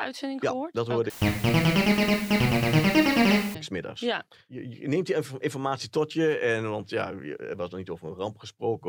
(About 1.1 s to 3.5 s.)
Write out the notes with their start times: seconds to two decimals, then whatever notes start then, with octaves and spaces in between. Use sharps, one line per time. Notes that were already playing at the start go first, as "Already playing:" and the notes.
1.22 G#2
1.44 A#2
1.54 E3
1.65 E3
1.76 G3
1.86 G#3
1.98 G#3
2.08 G#3
2.31 G#3
2.40 B2
2.51 A#2
2.63 A#2
2.73 D#3
2.84 G3
2.95 D#4
3.06 C#4
3.16 A#3
3.25 G3
3.31 G#3